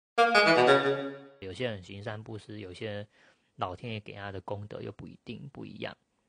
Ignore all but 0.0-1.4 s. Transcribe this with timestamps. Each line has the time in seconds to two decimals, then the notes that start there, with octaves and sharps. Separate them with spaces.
0.18 A#3
0.34 G#3
0.46 E3
0.56 B2
0.67 C#3
0.84 C#3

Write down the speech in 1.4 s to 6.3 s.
有些人行善布施，有些人老天爷给他的功德又不一定不一样。